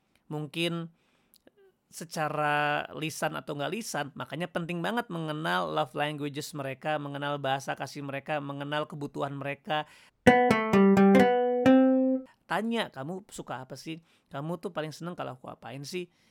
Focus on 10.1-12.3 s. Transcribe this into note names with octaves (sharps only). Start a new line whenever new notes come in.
B3
A3
G3
G3
C4
B3
C4